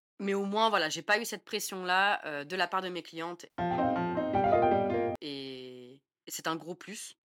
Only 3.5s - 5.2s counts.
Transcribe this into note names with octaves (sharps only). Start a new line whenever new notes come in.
F3 F5
G5
C4 D#4 F5
F3
C4 D#4
G3 G5
F5
A#3 F4 D#5
G5
G3
A#3 F4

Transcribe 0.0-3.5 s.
Mais au moins, voilà, j'ai pas eu cette pression-là, de la part de mes clientes